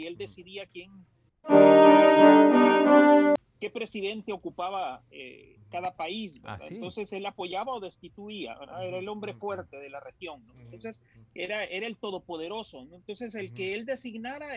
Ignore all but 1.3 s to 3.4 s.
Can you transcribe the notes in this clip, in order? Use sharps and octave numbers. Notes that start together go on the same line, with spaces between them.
D#3 G3 D4 D#4
G3 D4
D3 G3 D4
G3 B3 D4 D#4
G3 C4 D4